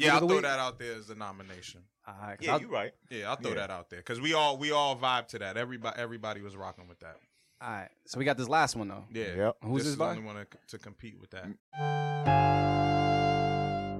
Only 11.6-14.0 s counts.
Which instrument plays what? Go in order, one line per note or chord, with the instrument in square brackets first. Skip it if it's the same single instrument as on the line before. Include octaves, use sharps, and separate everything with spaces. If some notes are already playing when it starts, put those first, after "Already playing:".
[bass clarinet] D3 [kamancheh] G5
[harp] G1 G#5 E7 [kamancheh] F5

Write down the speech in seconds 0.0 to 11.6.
Yeah, beat I'll of the throw week? that out there as a nomination. All right, 'cause Yeah, I'll- you right. Yeah, I'll throw Yeah. that out there because we all we all vibe to that. Everybody everybody was rocking with that. All right. So we got this last one though. Yeah. Yep. Who's this this is by? the only one to, to compete with that.